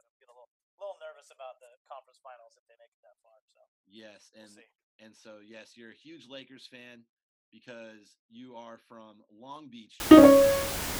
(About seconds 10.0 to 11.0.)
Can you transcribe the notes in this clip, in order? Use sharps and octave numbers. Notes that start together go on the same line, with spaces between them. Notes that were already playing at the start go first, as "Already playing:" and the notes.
D#4
C#4
C#5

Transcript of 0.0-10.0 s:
I'm getting a little little nervous about the conference finals if they make it that far. So yes, we'll and and so yes, you're a huge Lakers fan because you are from Long Beach.